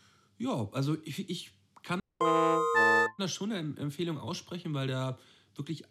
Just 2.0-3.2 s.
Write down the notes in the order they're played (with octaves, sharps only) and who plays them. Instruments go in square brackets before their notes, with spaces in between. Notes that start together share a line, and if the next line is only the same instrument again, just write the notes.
[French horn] E3 [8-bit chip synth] A#4 D#6 [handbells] C6
[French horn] A2 [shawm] A5